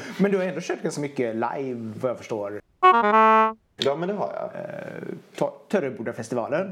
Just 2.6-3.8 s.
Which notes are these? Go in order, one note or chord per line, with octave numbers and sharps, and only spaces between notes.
F#4
A#3
G#3
A3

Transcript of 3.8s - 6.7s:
Ja, men det har jag. Ta- Törrebodafestivalen.